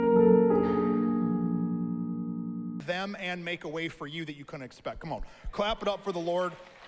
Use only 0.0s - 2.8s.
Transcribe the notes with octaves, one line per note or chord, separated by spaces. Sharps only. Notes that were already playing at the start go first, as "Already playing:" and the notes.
Already playing: F#3 A#3 C#4 A#4
F#3 A4
D4 G#4
A#3
F3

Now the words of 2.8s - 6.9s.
them and make a way for you that you couldn't expect. Come on, clap it up for the Lord.